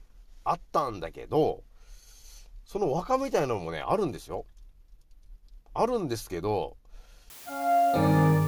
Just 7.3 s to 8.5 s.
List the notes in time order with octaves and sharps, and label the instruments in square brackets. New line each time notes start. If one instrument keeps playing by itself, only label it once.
[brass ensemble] C#4 F5
[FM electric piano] G2 D#3 C4 [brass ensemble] G#4 A#4 D5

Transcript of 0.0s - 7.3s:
あったんだけど、その和歌みたいなのもね、あるんですよ。あるんですけど、